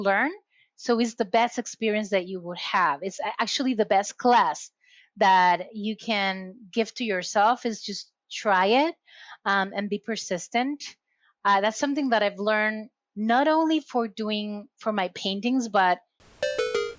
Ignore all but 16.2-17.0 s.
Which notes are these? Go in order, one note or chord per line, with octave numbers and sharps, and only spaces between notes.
C5 D5
A4 B4
G#4 A#4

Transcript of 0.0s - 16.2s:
learn. So it's the best experience that you would have. It's actually the best class that you can give to yourself is just try it um, and be persistent. Uh, that's something that I've learned not only for doing for my paintings, but